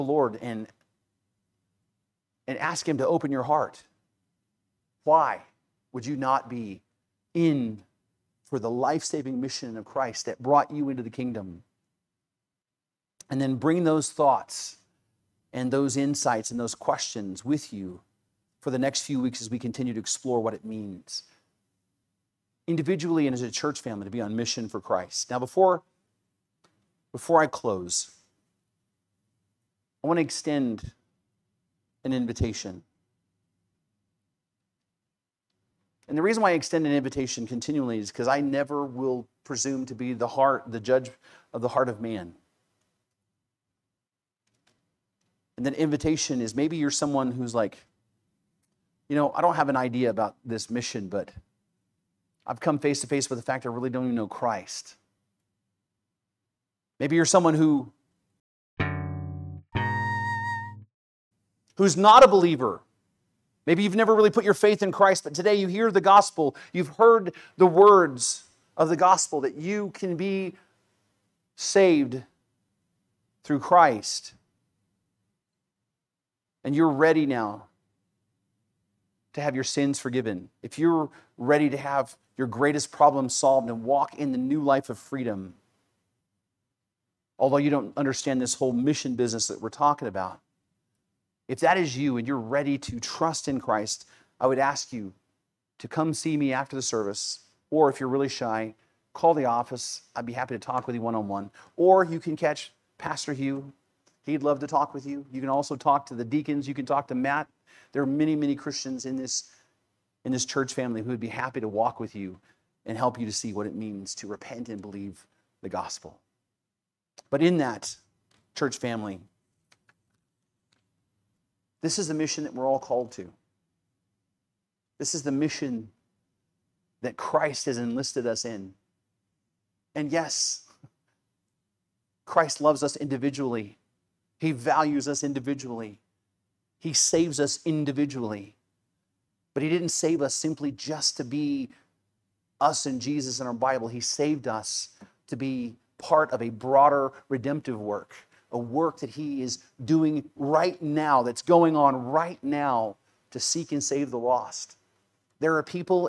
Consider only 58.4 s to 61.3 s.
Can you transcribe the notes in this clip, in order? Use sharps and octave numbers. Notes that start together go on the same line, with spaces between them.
F#2 D3
G#2 B2 A#5